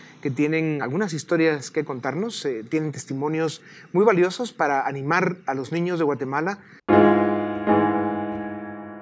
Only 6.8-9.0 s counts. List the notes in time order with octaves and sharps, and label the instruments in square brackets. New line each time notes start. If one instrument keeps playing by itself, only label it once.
[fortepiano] G#2 E3 G#3 F4
G#2 E3 G#3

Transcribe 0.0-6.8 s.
que tienen algunas historias que contarnos, eh, tienen testimonios muy valiosos para animar a los niños de Guatemala